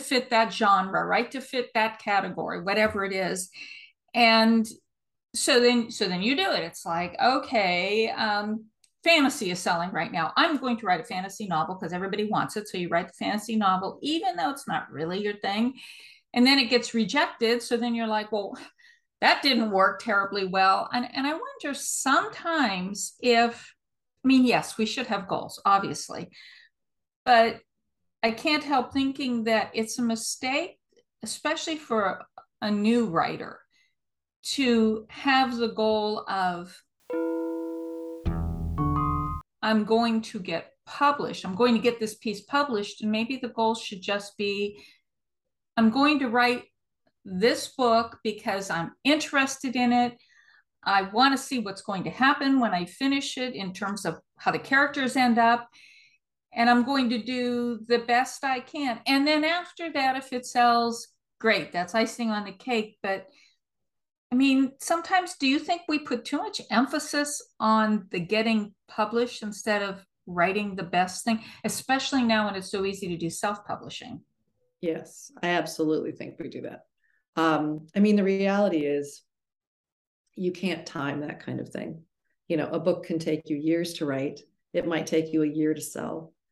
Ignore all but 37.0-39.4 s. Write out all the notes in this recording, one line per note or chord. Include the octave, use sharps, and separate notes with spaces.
E4 B4
D#1 E2
D3 C#6
C6 D#6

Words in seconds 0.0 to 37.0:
fit that genre write to fit that category whatever it is. And so then so then you do it. It's like okay um, fantasy is selling right now. I'm going to write a fantasy novel because everybody wants it. So you write the fantasy novel even though it's not really your thing. And then it gets rejected. So then you're like well that didn't work terribly well and, and i wonder sometimes if i mean yes we should have goals obviously but i can't help thinking that it's a mistake especially for a new writer to have the goal of